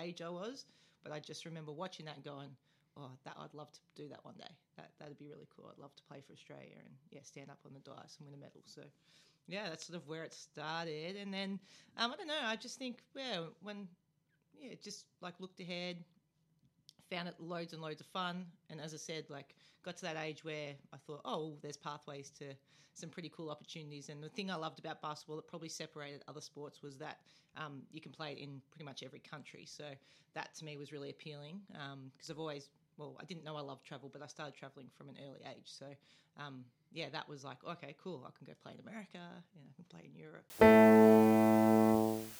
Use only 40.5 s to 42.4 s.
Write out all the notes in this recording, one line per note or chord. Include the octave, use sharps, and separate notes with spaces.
A2 A3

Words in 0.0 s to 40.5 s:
age I was but I just remember watching that and going oh, that I'd love to do that one day. That that'd be really cool. I'd love to play for Australia and yeah, stand up on the dice and win a medal. So yeah, that's sort of where it started. And then um, I don't know. I just think yeah, when yeah, just like looked ahead, found it loads and loads of fun. And as I said, like got to that age where I thought, oh, there's pathways to some pretty cool opportunities. And the thing I loved about basketball that probably separated other sports was that um, you can play it in pretty much every country. So that to me was really appealing because I've always well, I didn't know I loved travel, but I started traveling from an early age. So, um, yeah, that was like, okay, cool. I can go play in America and I can play in Europe.